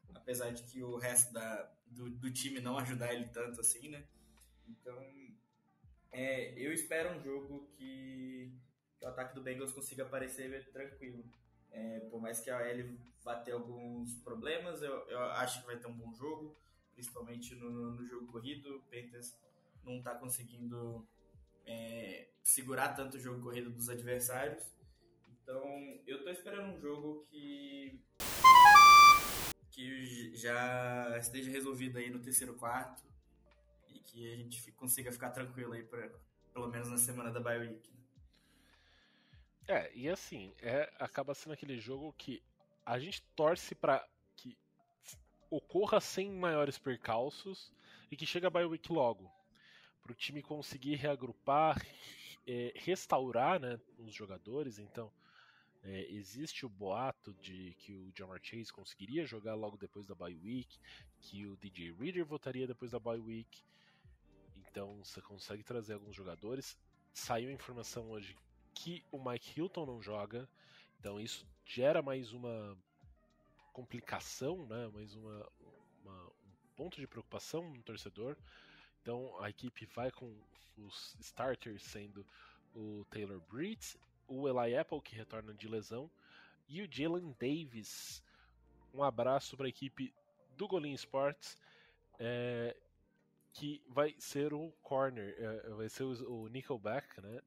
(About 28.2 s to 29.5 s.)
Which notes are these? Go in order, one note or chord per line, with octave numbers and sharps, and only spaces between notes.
C6
B5
G#5
D6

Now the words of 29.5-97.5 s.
que já esteja resolvido aí no terceiro quarto e que a gente consiga ficar tranquilo aí, pra, pelo menos na semana da bye week. Né? É, e assim, é, acaba sendo aquele jogo que a gente torce para que ocorra sem maiores percalços e que chegue a bye week logo para o time conseguir reagrupar, é, restaurar né, os jogadores. Então, é, existe o boato de que o Jamar Chase conseguiria jogar logo depois da bye week, que o DJ Reader voltaria depois da bye week. Então, você consegue trazer alguns jogadores. Saiu a informação hoje que o Mike Hilton não joga, então isso gera mais uma complicação, né? mais uma, uma um ponto de preocupação no torcedor. Então a equipe vai com os starters sendo o Taylor Britt, o Eli Apple, que retorna de lesão, e o Jalen Davis. Um abraço para a equipe do Golin Sports, é, que vai ser o corner, é, vai ser o, o Nickelback, né?